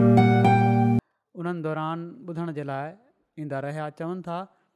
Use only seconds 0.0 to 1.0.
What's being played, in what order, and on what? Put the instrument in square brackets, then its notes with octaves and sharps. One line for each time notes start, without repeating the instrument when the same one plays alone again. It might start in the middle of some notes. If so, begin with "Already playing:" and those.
Already playing: [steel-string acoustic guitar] A#2 G3 A#3
F#5
G5